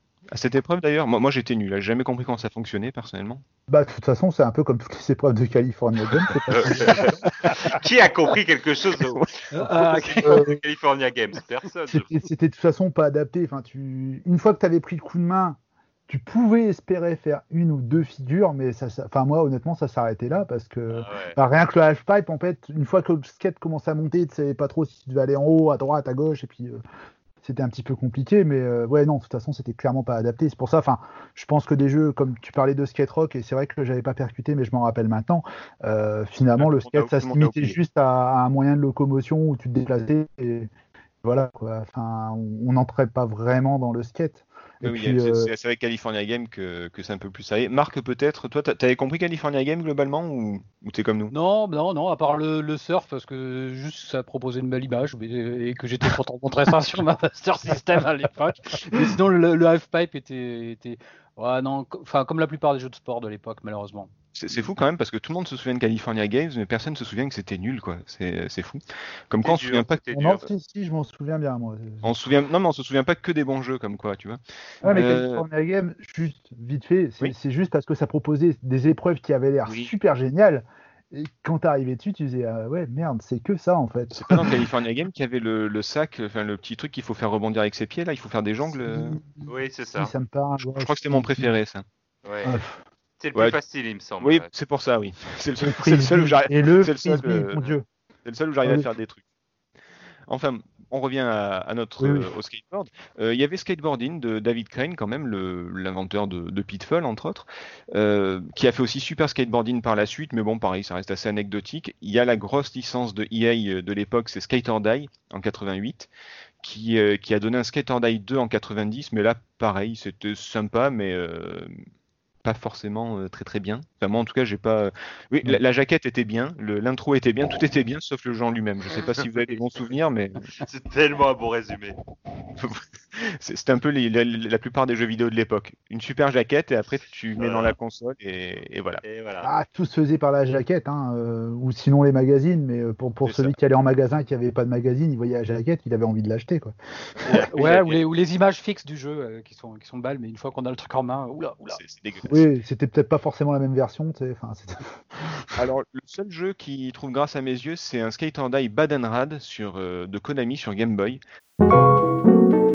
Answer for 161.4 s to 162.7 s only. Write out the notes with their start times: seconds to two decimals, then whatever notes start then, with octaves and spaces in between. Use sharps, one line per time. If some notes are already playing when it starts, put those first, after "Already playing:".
161.59 F2 G#3 F#4
161.71 C3 G#4 B4 F5 C#6
162.03 E4
162.24 F#3 A3 A#3 C4 F#4
162.53 D#4 A4